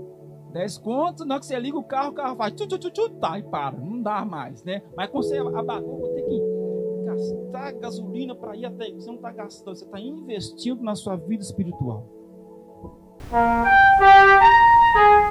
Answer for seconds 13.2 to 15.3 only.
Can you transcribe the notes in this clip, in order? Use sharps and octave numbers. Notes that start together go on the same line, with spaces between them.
A#3
G5
G4
A#5
G#4